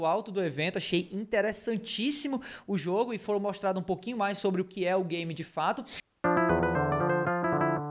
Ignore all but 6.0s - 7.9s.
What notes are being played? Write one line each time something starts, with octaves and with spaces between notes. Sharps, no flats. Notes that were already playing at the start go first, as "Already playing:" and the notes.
F3 D4
E4
E2 B4
B4
D3 C5
D5
F3
C5
F3 F4
E4
D3
E4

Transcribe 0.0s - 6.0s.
alto do evento. Achei interessantíssimo o jogo e foram mostrado um pouquinho mais sobre o que é o game de fato,